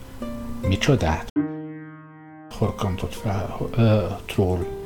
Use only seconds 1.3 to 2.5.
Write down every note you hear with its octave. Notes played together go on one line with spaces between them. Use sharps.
D#3